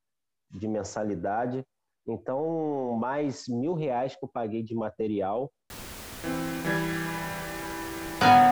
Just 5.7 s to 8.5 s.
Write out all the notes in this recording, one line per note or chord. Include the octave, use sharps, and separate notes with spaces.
E3 C4
E3 G3 G#6
D2 A2 B3 A#4 C#5 G#5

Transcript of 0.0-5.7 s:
de mensalidade. Então, mais mil reais que eu paguei de material,